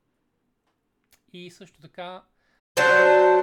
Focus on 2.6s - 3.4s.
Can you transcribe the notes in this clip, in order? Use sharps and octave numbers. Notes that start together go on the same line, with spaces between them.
F#3 D4 C5